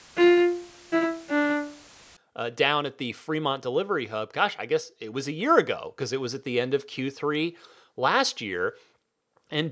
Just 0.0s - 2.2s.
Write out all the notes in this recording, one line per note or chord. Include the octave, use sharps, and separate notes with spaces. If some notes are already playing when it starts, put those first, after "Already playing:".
F4
E4
D4